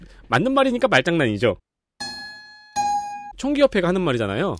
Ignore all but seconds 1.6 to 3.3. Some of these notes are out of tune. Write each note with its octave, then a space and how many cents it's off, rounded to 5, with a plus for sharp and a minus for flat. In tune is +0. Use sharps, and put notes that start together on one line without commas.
G#5 +30
G#5 -20